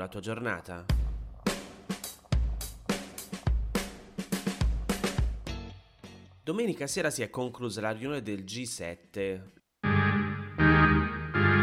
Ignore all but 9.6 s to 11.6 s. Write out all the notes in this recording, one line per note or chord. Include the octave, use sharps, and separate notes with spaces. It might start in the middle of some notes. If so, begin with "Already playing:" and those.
G2 D3 G#3
D#2 D#3 G#3 G4
G2 D3 G#3 F4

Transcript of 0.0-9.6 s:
la tua giornata. Domenica sera si è conclusa la riunione del G7,